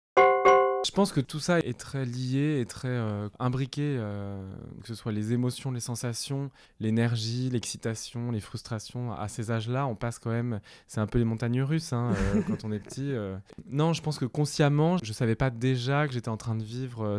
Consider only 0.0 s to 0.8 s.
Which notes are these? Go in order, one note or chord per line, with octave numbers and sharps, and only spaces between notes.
G4 C5 F#5 C6
G4 C5 F#5 C6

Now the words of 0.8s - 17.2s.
Je pense que tout ça est très lié et très euh, imbriqué, euh, que ce soit les émotions, les sensations, l'énergie, l'excitation, les frustrations. À ces âges-là, on passe quand même, c'est un peu les montagnes russes hein, quand on est petit. Non, je pense que consciemment, je savais pas déjà que j'étais en train de vivre